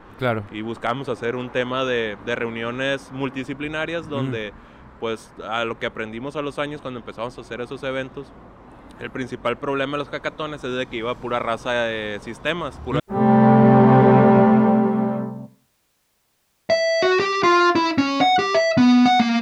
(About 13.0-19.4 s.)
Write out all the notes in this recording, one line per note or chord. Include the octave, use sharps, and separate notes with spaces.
C3 G3 A3
E5
F#4
G4
F4
E4
C#4
F#5
G4
E5
B3
F#5
A#3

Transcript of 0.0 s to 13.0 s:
Claro. Y buscamos hacer un tema de, de reuniones multidisciplinarias donde, pues, a lo que aprendimos a los años cuando empezamos a hacer esos eventos, el principal problema de los hackatones es de que iba pura raza de sistemas, puro